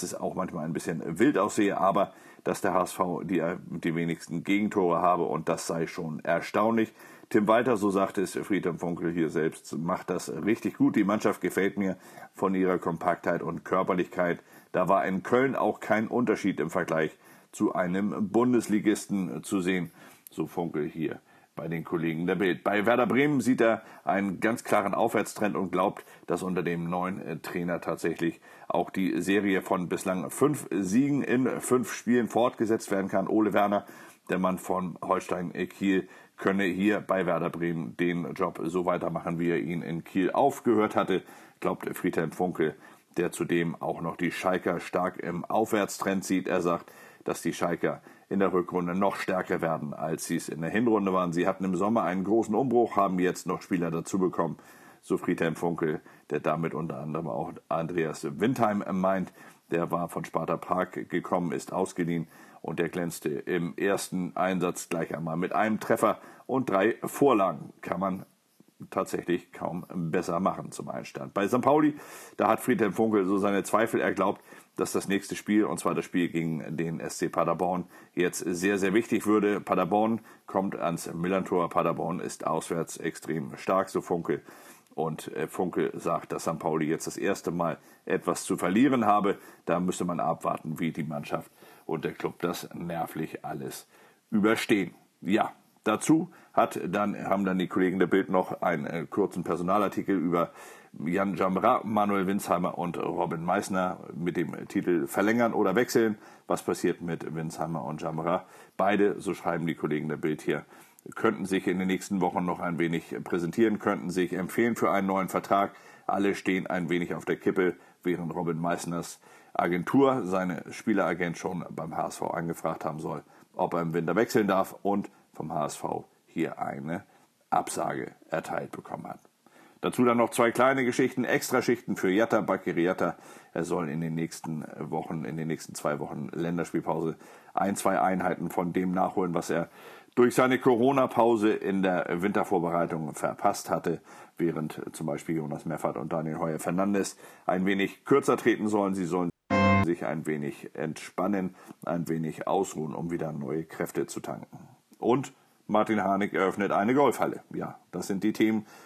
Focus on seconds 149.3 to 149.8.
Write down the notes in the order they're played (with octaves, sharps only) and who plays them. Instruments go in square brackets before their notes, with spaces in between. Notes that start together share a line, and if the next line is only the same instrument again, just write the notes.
[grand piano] G2 [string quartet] C5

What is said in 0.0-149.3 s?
es auch manchmal ein bisschen wild aussehe, aber dass der HSV die, die wenigsten Gegentore habe und das sei schon erstaunlich. Tim Walter, so sagte es Friedhelm Funkel hier selbst, macht das richtig gut. Die Mannschaft gefällt mir von ihrer Kompaktheit und Körperlichkeit. Da war in Köln auch kein Unterschied im Vergleich zu einem Bundesligisten zu sehen, so Funkel hier bei den Kollegen der Bild. Bei Werder Bremen sieht er einen ganz klaren Aufwärtstrend und glaubt, dass unter dem neuen äh, Trainer tatsächlich auch die Serie von bislang fünf Siegen in fünf Spielen fortgesetzt werden kann. Ole Werner, der Mann von Holstein Kiel, könne hier bei Werder Bremen den Job so weitermachen, wie er ihn in Kiel aufgehört hatte, glaubt Friedhelm Funkel, der zudem auch noch die Schalker stark im Aufwärtstrend sieht. Er sagt, dass die Schalker in der Rückrunde noch stärker werden, als sie es in der Hinrunde waren. Sie hatten im Sommer einen großen Umbruch, haben jetzt noch Spieler dazu bekommen. So Friedhelm Funkel, der damit unter anderem auch Andreas Windheim meint. Der war von Sparta Prag gekommen, ist ausgeliehen und der glänzte im ersten Einsatz gleich einmal mit einem Treffer und drei Vorlagen. Kann man tatsächlich kaum besser machen zum Einstand. Bei St. Pauli, da hat Friedhelm Funkel so seine Zweifel. Er glaubt, dass das nächste Spiel, und zwar das Spiel gegen den SC Paderborn, jetzt sehr, sehr wichtig würde. Paderborn kommt ans Millantor. Paderborn ist auswärts extrem stark, so Funkel. Und äh, Funkel sagt, dass St. Pauli jetzt das erste Mal etwas zu verlieren habe. Da müsse man abwarten, wie die Mannschaft und der Club das nervlich alles überstehen. Ja, Dazu hat dann, haben dann die Kollegen der Bild noch einen äh, kurzen Personalartikel über Jan Jamra, Manuel Winsheimer und Robin Meissner mit dem Titel Verlängern oder Wechseln. Was passiert mit Winsheimer und Jamra? Beide, so schreiben die Kollegen der Bild hier, könnten sich in den nächsten Wochen noch ein wenig präsentieren, könnten sich empfehlen für einen neuen Vertrag. Alle stehen ein wenig auf der Kippe, während Robin Meissners Agentur seine Spieleragent schon beim HSV angefragt haben soll, ob er im Winter wechseln darf und vom HSV hier eine Absage erteilt bekommen hat. Dazu dann noch zwei kleine Geschichten, Extraschichten für Jatta Bakiri Jatta. Er soll in den nächsten Wochen, in den nächsten zwei Wochen Länderspielpause ein, zwei Einheiten von dem nachholen, was er durch seine Corona-Pause in der Wintervorbereitung verpasst hatte, während zum Beispiel Jonas Meffert und Daniel Heuer Fernandes ein wenig kürzer treten sollen. Sie sollen